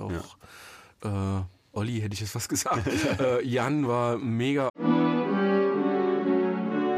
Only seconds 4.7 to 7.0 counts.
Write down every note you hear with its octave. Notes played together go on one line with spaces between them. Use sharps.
E3 B3 D4 B4
G3 C#4 G4
D3 G3 C#4 F#4
F#3 A3 C#4
D3 F#4